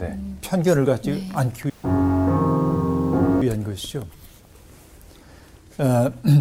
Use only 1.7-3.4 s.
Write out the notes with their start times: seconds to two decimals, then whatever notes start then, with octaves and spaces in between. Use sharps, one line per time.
1.84 F#1 F#2 C#3
2.27 F1 F2 D#3
2.68 F1 F2 D#3
3.12 G#1 F#2 C#3 F3 A#3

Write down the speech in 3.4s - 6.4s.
위한 것이죠. 어,